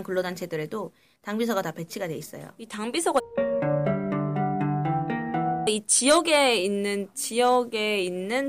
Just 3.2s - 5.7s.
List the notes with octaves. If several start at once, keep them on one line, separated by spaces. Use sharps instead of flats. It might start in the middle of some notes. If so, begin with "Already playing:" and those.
Already playing: A#4
A#3 C#5
D3 D5
G3 E5
D3
G3 F#5
D3
E3 G5
A#3
E3 F#5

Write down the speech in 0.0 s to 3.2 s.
근로단체들에도 당비서가 다 배치가 돼 있어요. 이당 비서가